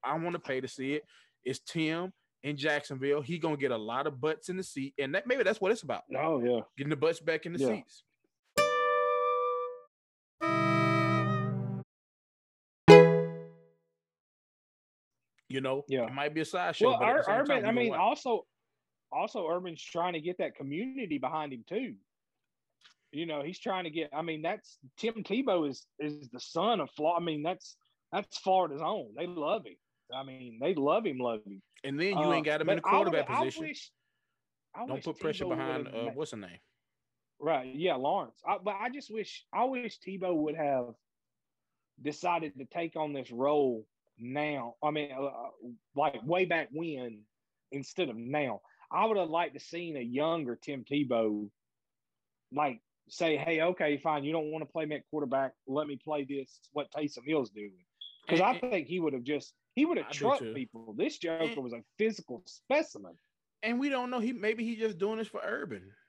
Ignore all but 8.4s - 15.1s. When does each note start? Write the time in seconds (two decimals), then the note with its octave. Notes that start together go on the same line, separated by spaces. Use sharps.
8.58 B4 D5 D6
10.42 B2 D3 G3 E4 D#5
12.88 E3 G#4 B4